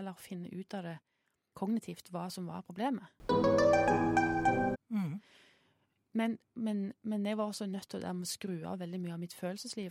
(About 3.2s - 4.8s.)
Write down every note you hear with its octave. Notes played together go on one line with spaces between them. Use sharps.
G#2 E3 G#3 B3 B4
C#5
D5
G5
G#2 E3 G#3 B3 G#5
G5
B2 G3 C4 G5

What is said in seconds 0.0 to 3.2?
heller å finne ut av det kognitivt hva som var problemet.